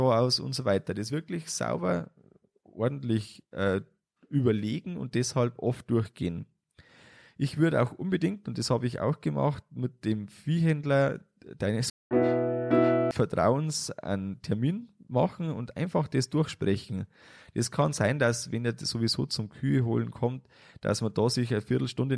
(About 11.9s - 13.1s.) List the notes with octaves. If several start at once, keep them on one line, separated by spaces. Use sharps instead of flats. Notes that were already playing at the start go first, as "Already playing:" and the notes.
B2 B3 E4
B2 B3 E4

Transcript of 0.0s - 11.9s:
aus und so weiter. Das wirklich sauber, ordentlich äh, überlegen und deshalb oft durchgehen. Ich würde auch unbedingt, und das habe ich auch gemacht, mit dem Viehhändler deines